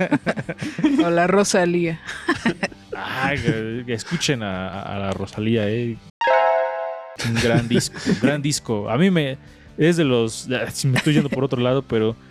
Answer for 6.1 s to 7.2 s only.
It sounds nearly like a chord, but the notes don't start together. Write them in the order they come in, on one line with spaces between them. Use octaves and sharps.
A#5 G#5 C5 E5 F#5